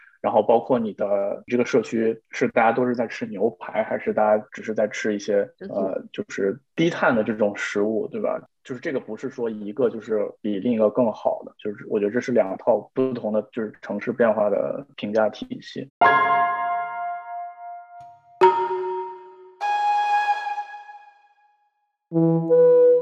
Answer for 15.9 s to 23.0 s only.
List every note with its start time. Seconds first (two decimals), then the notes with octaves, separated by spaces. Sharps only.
16.01 F5 A#5 C6 G#6
18.41 F#4 A#5
19.61 G#5
22.13 E3
22.51 B4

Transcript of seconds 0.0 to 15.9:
然后包括你的这个社区是大家都是在吃牛排，还是大家只是在吃一些呃就是低碳的这种食物，对吧？就是这个不是说一个就是比另一个更好的，就是我觉得这是两套不同的就是城市变化的评价体系。